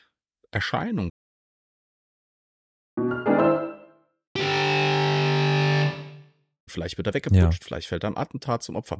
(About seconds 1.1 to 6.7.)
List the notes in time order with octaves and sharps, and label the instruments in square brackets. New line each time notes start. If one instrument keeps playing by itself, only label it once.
[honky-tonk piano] B2
F6
D#3 G#3 B3 D4 G#4
E4 C5 D5 E6
[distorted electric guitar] D3 G4